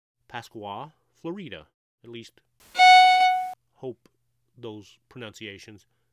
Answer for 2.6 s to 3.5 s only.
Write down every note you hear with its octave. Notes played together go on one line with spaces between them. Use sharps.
F#5